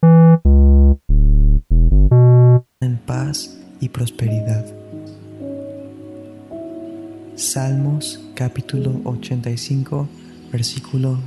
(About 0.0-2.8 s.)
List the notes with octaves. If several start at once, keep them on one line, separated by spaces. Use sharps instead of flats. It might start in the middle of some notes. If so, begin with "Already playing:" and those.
E3
C#2
D1
E1
G1
B2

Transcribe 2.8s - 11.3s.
en paz prosperidad. Salmos capítulo 85 versículo